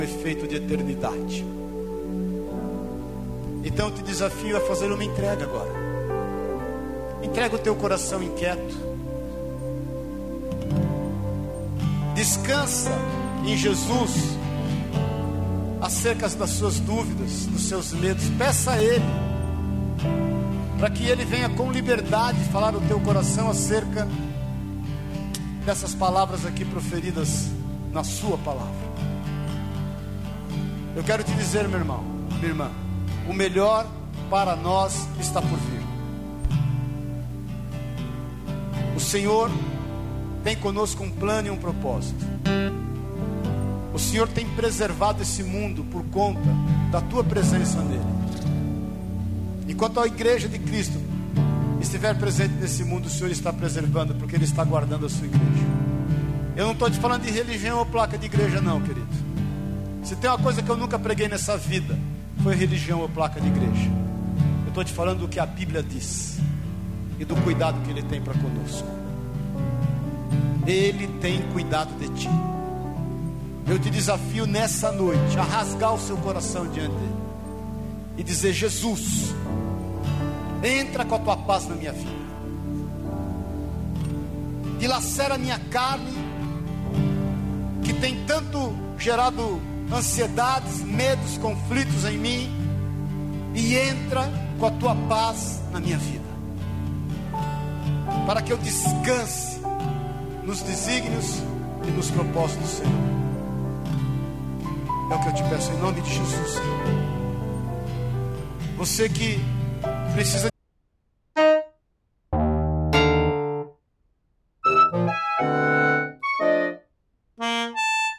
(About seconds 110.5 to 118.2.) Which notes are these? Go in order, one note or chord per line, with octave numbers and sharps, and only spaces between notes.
D#4
D#2
D3 F5 A#5
D#2 C3 E6
A#2 F3
E5 G#5
D2 B2 D3 C4 F#5
C#6
F3 A3 D4 D5 D#5
A#3
A5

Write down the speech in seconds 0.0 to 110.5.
efeito de eternidade. Então eu te desafio a fazer uma entrega agora. Entrega o teu coração inquieto. Descansa em Jesus acerca das suas dúvidas, dos seus medos. Peça a Ele para que Ele venha com liberdade falar no teu coração acerca dessas palavras aqui proferidas na Sua palavra. Eu quero te dizer, meu irmão, minha irmã, o melhor para nós está por vir. O Senhor tem conosco um plano e um propósito. O Senhor tem preservado esse mundo por conta da tua presença nele. Enquanto a igreja de Cristo estiver presente nesse mundo, o Senhor está preservando, porque Ele está guardando a sua igreja. Eu não estou te falando de religião ou placa de igreja, não, querido. Se tem uma coisa que eu nunca preguei nessa vida, foi religião ou placa de igreja. Eu estou te falando do que a Bíblia diz e do cuidado que Ele tem para conosco. Ele tem cuidado de ti. Eu te desafio nessa noite a rasgar o seu coração diante dele e dizer: Jesus, entra com a tua paz na minha vida, dilacera a minha carne, que tem tanto gerado ansiedades, medos, conflitos em mim, e entra com a tua paz na minha vida, para que eu descanse nos desígnios e nos propósitos do Senhor. É o que eu te peço em nome de Jesus. Você que precisa